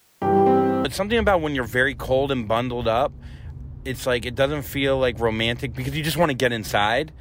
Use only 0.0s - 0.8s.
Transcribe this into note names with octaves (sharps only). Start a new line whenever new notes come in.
G2 E3 G4
C4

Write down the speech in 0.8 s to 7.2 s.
It's something about when you're very cold and bundled up. It's like it doesn't feel like romantic because you just want to get inside.